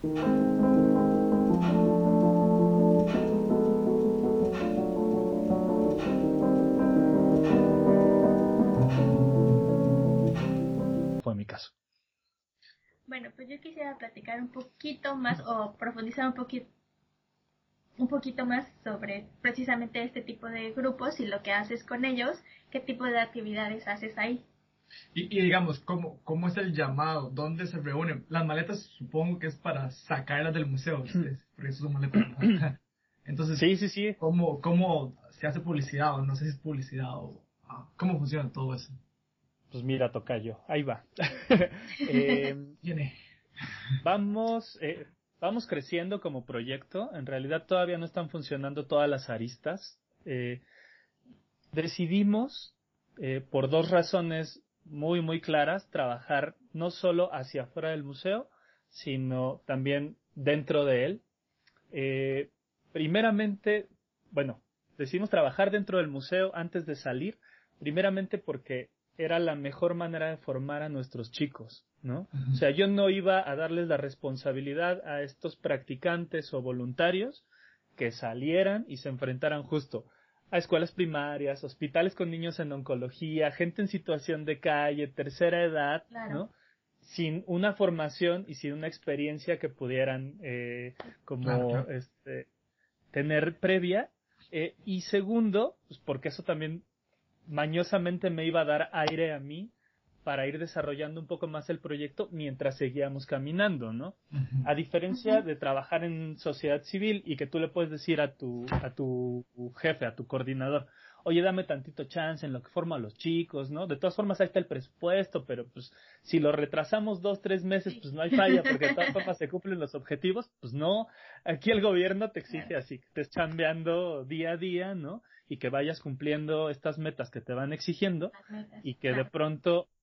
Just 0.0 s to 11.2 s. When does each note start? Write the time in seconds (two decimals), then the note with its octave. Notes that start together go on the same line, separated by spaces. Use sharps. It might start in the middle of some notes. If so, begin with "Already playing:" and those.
0.04 D#3
0.22 G#3 C4
0.41 D#3
0.59 G#3 C4
0.76 D#3
0.96 G#3 C4
1.13 D#3
1.32 G#3 C4
1.50 F3
1.68 A3 D4
1.86 F3
2.04 A3 D4
2.22 F3
2.41 A3 D4
2.59 F3
2.77 A3 D4
2.96 G#3
3.13 B3 D#4 F#4 A4
3.32 G#3
3.50 B3 D#4 F#4 A4
3.68 G#3
3.86 B3 D#4 F#4 A4
4.04 G#3
4.23 B3 D#4 F#4 A4
4.41 F#3
4.59 A3 D4 F4
4.77 F#3
4.95 A3 D4 F4
5.13 F#3
5.31 A3 D4 F4
5.50 F#3
5.68 A3 D4 F4
5.86 D#3
6.05 G3 C4 D#4
6.23 D#3
6.41 G3 C4 D#4
6.59 D#3
6.77 G3 C4 D#4
6.96 D#3
7.13 G3 C4 D#4
7.31 D#3
7.50 G3 B3 D#4
7.68 D#3
7.86 G3 B3 D#4
8.04 D#3
8.22 G3 B3 D#4
8.41 D#3
8.59 G3 B3 D#4
8.77 C3
8.96 E3 A3 C#4
9.14 C3
9.33 E3 A3 C#4
9.50 C3
9.69 E3 A3 C#4
9.86 C3
10.05 E3 A3 C#4
10.23 E3
10.41 G3 C4
10.59 E3
10.78 G3 C4
10.96 E3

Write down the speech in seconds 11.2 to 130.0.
fue mi caso. Bueno, pues yo quisiera platicar un poquito más o profundizar un poquito un poquito más sobre precisamente este tipo de grupos y lo que haces con ellos, qué tipo de actividades haces ahí. Y, digamos, ¿cómo, ¿cómo es el llamado? ¿Dónde se reúnen? Las maletas supongo que es para sacarlas del museo, porque eso son maletas. Entonces, sí, sí, sí. ¿cómo, ¿cómo se hace publicidad o no sé si es publicidad o ah, cómo funciona todo eso? Pues mira, yo ahí va. eh, vamos, eh, vamos creciendo como proyecto. En realidad todavía no están funcionando todas las aristas. Eh, decidimos, eh, por dos razones muy, muy claras, trabajar no solo hacia afuera del museo, sino también dentro de él. Eh, primeramente, bueno, decidimos trabajar dentro del museo antes de salir, primeramente porque era la mejor manera de formar a nuestros chicos, ¿no? O sea, yo no iba a darles la responsabilidad a estos practicantes o voluntarios que salieran y se enfrentaran justo a escuelas primarias, hospitales con niños en oncología, gente en situación de calle, tercera edad, ¿no? Sin una formación y sin una experiencia que pudieran eh, como este tener previa. Eh, y segundo, pues porque eso también mañosamente me iba a dar aire a mí para ir desarrollando un poco más el proyecto mientras seguíamos caminando, ¿no? A diferencia de trabajar en sociedad civil y que tú le puedes decir a tu, a tu jefe, a tu coordinador, oye, dame tantito chance en lo que forma a los chicos, ¿no? De todas formas, ahí está el presupuesto, pero pues si lo retrasamos dos, tres meses, pues no hay falla, porque de todas formas se cumplen los objetivos, pues no. Aquí el gobierno te exige así, que estés chambeando día a día, ¿no? Y que vayas cumpliendo estas metas que te van exigiendo y que de pronto